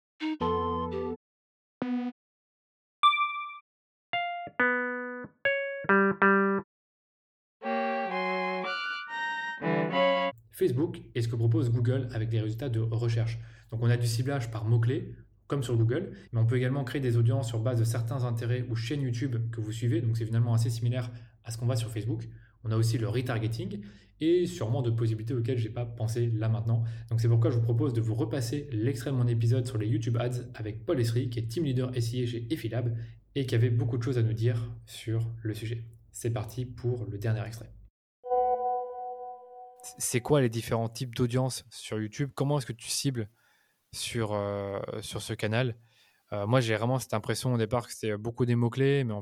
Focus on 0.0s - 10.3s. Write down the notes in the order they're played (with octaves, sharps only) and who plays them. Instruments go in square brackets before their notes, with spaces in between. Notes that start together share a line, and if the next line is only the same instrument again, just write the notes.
[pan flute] D#4
[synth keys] F2 B3 A4 [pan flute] C6
[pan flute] G4
[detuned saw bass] B3
[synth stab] D6
[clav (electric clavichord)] F5
B3
C#5
G3
G3
[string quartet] A#3 G4 C#5
F#3 G#5 C6
D6 F6 F#6
A#5 G6 A#6
D3 E3 G3
F#3 C#4 C#5 F5 B5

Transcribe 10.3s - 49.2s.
Facebook et ce que propose Google avec des résultats de recherche. Donc on a du ciblage par mots-clés, comme sur Google, mais on peut également créer des audiences sur base de certains intérêts ou chaînes YouTube que vous suivez. Donc c'est finalement assez similaire à ce qu'on voit sur Facebook. On a aussi le retargeting et sûrement de possibilités auxquelles je n'ai pas pensé là maintenant. Donc c'est pourquoi je vous propose de vous repasser l'extrait de mon épisode sur les YouTube Ads avec Paul Esri, qui est team leader SIA chez Efilab et qui avait beaucoup de choses à nous dire sur le sujet. C'est parti pour le dernier extrait. C'est quoi les différents types d'audience sur YouTube? Comment est-ce que tu cibles sur, euh, sur ce canal? Euh, Moi, j'ai vraiment cette impression au départ que c'était beaucoup des mots-clés, mais en